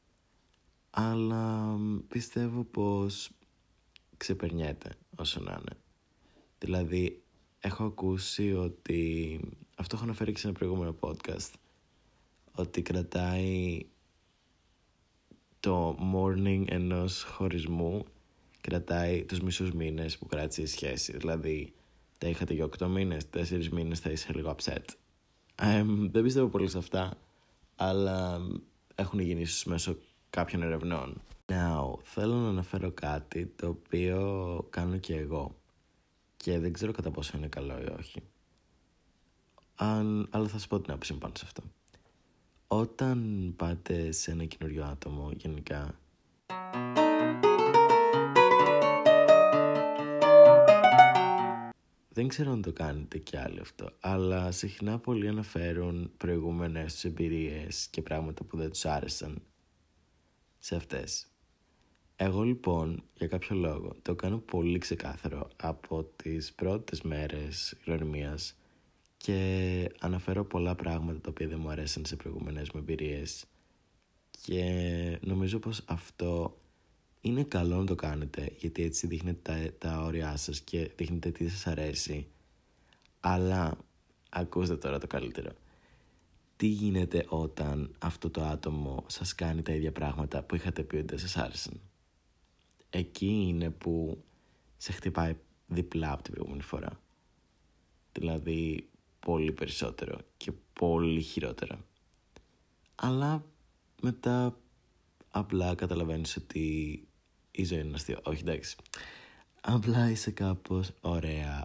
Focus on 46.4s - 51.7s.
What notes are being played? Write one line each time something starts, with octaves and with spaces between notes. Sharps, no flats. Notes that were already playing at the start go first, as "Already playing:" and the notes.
F#3
B2
A3 D#4
B2
F#3 G#4
A4
C#3
A#4
A3 A#4
C#3
F#3 B4
B4
D3
B4
A3 C#5
D3 D#5
F#3 D#5
D3
A3
D3
D#3 D5
C3
G#3 D#5
F#5
C3
F#5
F#3 G5
A#2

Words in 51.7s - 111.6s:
δεν ξέρω αν το κάνετε κι άλλοι αυτό, αλλά συχνά πολλοί αναφέρουν προηγούμενες τους εμπειρίες και πράγματα που δεν τους άρεσαν σε αυτές. Εγώ λοιπόν, για κάποιο λόγο, το κάνω πολύ ξεκάθαρο από τις πρώτες μέρες γνωριμίας και αναφέρω πολλά πράγματα τα οποία δεν μου αρέσαν σε προηγούμενες μου εμπειρίες και νομίζω πως αυτό είναι καλό να το κάνετε γιατί έτσι δείχνετε τα, τα όρια σας και δείχνετε τι σας αρέσει. Αλλά ακούστε τώρα το καλύτερο. Τι γίνεται όταν αυτό το άτομο σας κάνει τα ίδια πράγματα που είχατε πει ότι δεν σας άρεσαν; Εκεί είναι που σε χτυπάει διπλά από την προηγούμενη φορά. Δηλαδή πολύ περισσότερο και πολύ χειρότερο. Αλλά μετά απλά καταλαβαίνεις ότι η ζωή είναι αστείο. Όχι εντάξει. Απλά είσαι κάπως ωραία.